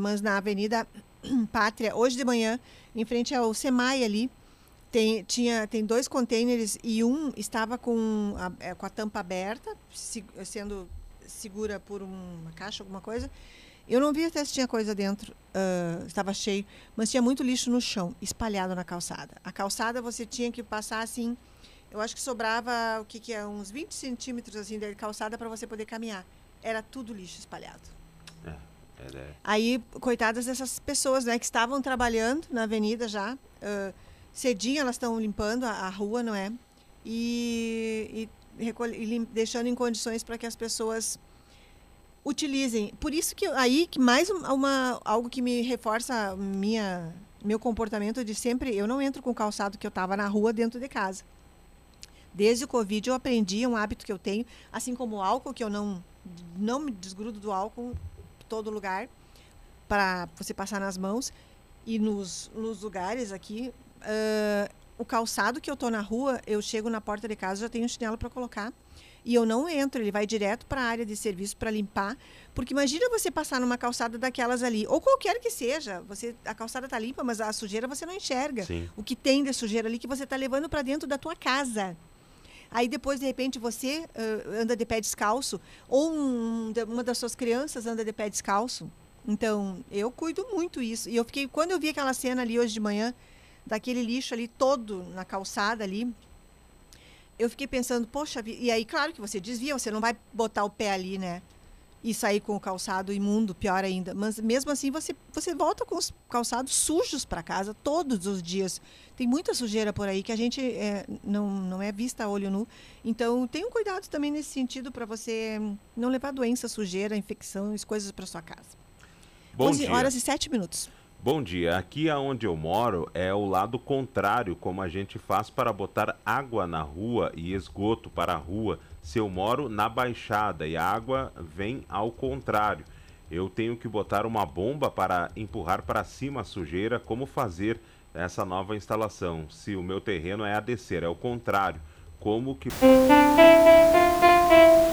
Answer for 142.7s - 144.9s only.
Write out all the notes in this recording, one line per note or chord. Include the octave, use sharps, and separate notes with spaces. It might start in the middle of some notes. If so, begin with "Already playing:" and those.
C4
D4
E4
E4
F4
F4
E4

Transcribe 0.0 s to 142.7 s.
mas na Avenida Pátria, hoje de manhã, em frente ao Semai ali, tem, tinha, tem dois containers e um estava com a, é, com a tampa aberta, se- sendo segura por uma caixa, alguma coisa. Eu não vi até se tinha coisa dentro, ah, estava cheio, mas tinha muito lixo no chão, espalhado na calçada. A calçada você tinha que passar assim, eu acho que sobrava o que, que é, uns 20 centímetros assim de calçada para você poder caminhar. Era tudo lixo espalhado. É, é, Aí, coitadas dessas pessoas né, que estavam trabalhando na avenida já, ah, cedinho elas estão limpando a, a rua, não é? E, e, e lim, deixando em condições para que as pessoas utilizem. Por isso que aí que mais uma algo que me reforça minha meu comportamento de sempre, eu não entro com o calçado que eu estava na rua dentro de casa. Desde o Covid eu aprendi um hábito que eu tenho, assim como o álcool, que eu não, não me desgrudo do álcool todo lugar, para você passar nas mãos. E nos, nos lugares aqui, uh, o calçado que eu tô na rua, eu chego na porta de casa, já tenho um chinelo para colocar. E eu não entro, ele vai direto para a área de serviço para limpar. Porque imagina você passar numa calçada daquelas ali, ou qualquer que seja, você a calçada tá limpa, mas a sujeira você não enxerga. Sim. O que tem de sujeira ali que você está levando para dentro da tua casa. Aí depois, de repente, você uh, anda de pé descalço, ou um, uma das suas crianças anda de pé descalço. Então, eu cuido muito isso. E eu fiquei, quando eu vi aquela cena ali hoje de manhã, daquele lixo ali todo na calçada ali, eu fiquei pensando, poxa, e aí, claro que você desvia, você não vai botar o pé ali, né? e sair com o calçado imundo, pior ainda. Mas mesmo assim você, você volta com os calçados sujos para casa todos os dias. Tem muita sujeira por aí que a gente é, não, não é vista a olho nu. Então tenha um cuidado também nesse sentido para você não levar doença, sujeira, infecção, coisas para sua casa. Bom 11 dia. horas e 7 minutos. Bom dia. Aqui aonde eu moro é o lado contrário, como a gente faz para botar água na rua e esgoto para a rua. Se eu moro na baixada e a água vem ao contrário, eu tenho que botar uma bomba para empurrar para cima a sujeira. Como fazer essa nova instalação? Se o meu terreno é a descer, é o contrário. Como que